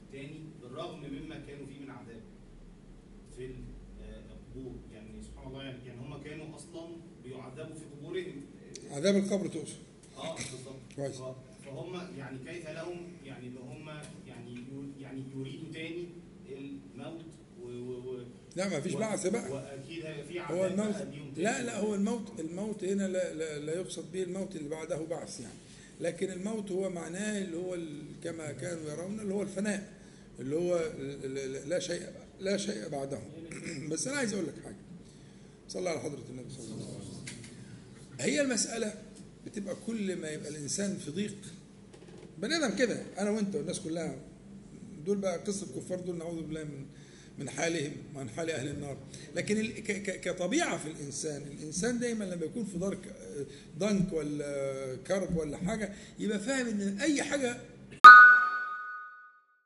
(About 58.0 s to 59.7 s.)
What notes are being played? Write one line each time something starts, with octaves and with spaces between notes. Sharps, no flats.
D#6 F#6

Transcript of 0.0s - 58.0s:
تاني بالرغم مما كانوا فيه من عذاب في القبور. يعني سبحان الله يعني يعني هم كانوا أصلا بيعذبوا في قبورهم. عذاب القبر تقصد؟ آه بالظبط. كويس. فهم يعني كيف لهم يعني ان هم يعني يعني يريدوا تاني الموت و و لا ما فيش بعث بقى. وأكيد في هو الموت. لا لا هو الموت الموت هنا لا, لا, لا يقصد به الموت اللي بعده بعث يعني. لكن الموت هو معناه اللي هو كما كانوا يرون اللي هو الفناء اللي هو لا شيء لا شيء بعده. بس أنا عايز أقول لك حاجة. صلى على حضرة النبي صلى الله عليه وسلم. هي المسألة بتبقى كل ما يبقى الإنسان في ضيق بني آدم كده أنا وأنت والناس كلها. دول بقى قصة الكفار دول نعوذ بالله من من حالهم وعن حال أهل النار. لكن كطبيعة في الإنسان الإنسان دايما لما يكون في ضرك ضنك ولا كرب ولا حاجة يبقى فاهم إن أي حاجة